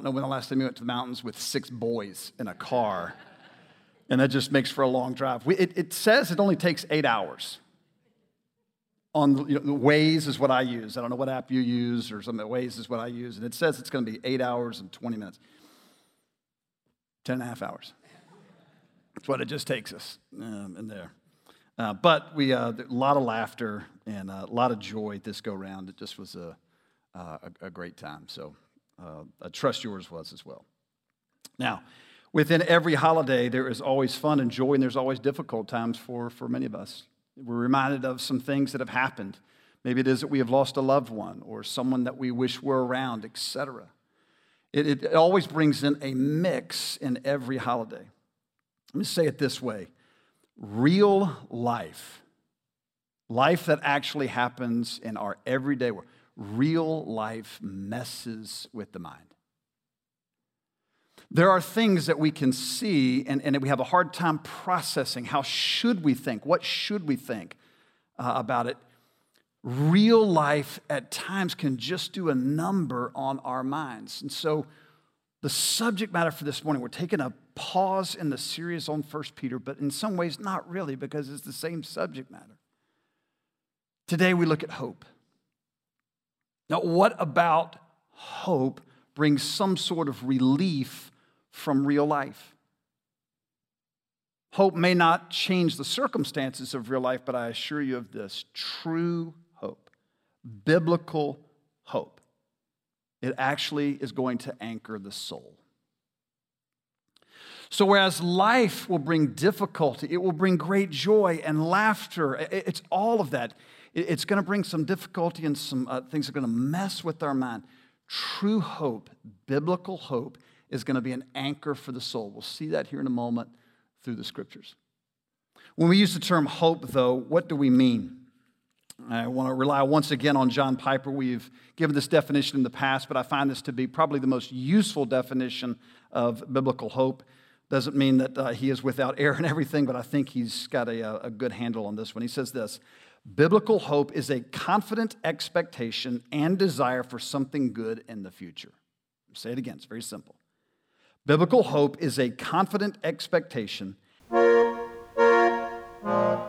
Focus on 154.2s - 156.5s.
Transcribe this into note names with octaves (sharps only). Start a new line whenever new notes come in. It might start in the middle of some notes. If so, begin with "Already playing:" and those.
A#3 F4 A#4 C#5
A#3 F4 A#4 C#5
A#2 F3 G#3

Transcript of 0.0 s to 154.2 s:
know when the last time you went to the mountains with six boys in a car. and that just makes for a long drive. We, it, it, says it only takes eight hours. On you know, Waze is what I use. I don't know what app you use or something. Waze is what I use. And it says it's going to be eight hours and 20 minutes. 10 and a half hours. That's what it just takes us um, in there. Uh, but we, uh, a lot of laughter and a lot of joy this go round. It just was a, uh, a, a great time. So uh, I trust yours was as well. Now, within every holiday, there is always fun and joy, and there's always difficult times for, for many of us. We're reminded of some things that have happened. Maybe it is that we have lost a loved one or someone that we wish were around, etc. It, it always brings in a mix in every holiday. Let me say it this way real life, life that actually happens in our everyday world, real life messes with the mind. There are things that we can see and, and we have a hard time processing. How should we think? What should we think uh, about it? Real life at times can just do a number on our minds. And so, the subject matter for this morning, we're taking a pause in the series on 1 Peter, but in some ways, not really, because it's the same subject matter. Today, we look at hope. Now, what about hope brings some sort of relief from real life? Hope may not change the circumstances of real life, but I assure you of this true hope, biblical hope. It actually is going to anchor the soul. So, whereas life will bring difficulty, it will bring great joy and laughter. It's all of that. It's going to bring some difficulty and some uh, things are going to mess with our mind. True hope, biblical hope, is going to be an anchor for the soul. We'll see that here in a moment through the scriptures. When we use the term hope, though, what do we mean? I want to rely once again on John Piper. We've given this definition in the past, but I find this to be probably the most useful definition of biblical hope. Doesn't mean that uh, he is without error and everything, but I think he's got a, a good handle on this one. He says this Biblical hope is a confident expectation and desire for something good in the future. I'll say it again, it's very simple. Biblical hope is a confident expectation